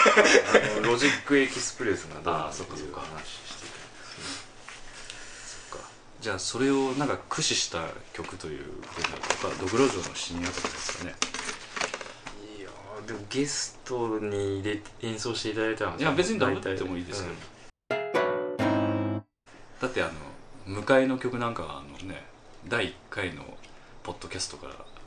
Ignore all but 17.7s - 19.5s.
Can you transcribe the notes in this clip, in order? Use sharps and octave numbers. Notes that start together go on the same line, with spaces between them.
G#4 E5 F5
D4 F#4 B4 C#5 E5
G#2 C4 C#4 D#4 E4